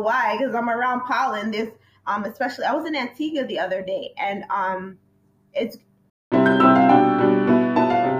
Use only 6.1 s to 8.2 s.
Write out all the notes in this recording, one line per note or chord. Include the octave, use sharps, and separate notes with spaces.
C3 G3 C4 E4
G6
C3 G3 C4 E4 E6
F5
B2 G3 D4 G5
B2 G3 D4
B2 B3 E4
B2 B3 E4 A5
F5
C3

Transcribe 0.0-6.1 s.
why, because I'm around pollen. This, um, especially I was in Antigua the other day, and um, it's